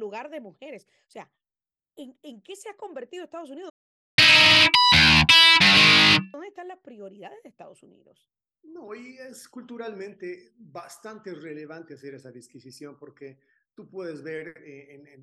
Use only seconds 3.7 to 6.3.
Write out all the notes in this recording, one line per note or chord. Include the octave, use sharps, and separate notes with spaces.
D#4 E4
B5
D#2
E4
G2
D#3 G#3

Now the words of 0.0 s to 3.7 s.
lugar de mujeres. O sea, ¿En, qué se ha convertido Estados Unidos?